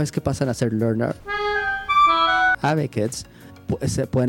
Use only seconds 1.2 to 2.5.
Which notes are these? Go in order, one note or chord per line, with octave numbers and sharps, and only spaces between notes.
G#4
G5
D6
E4
F#5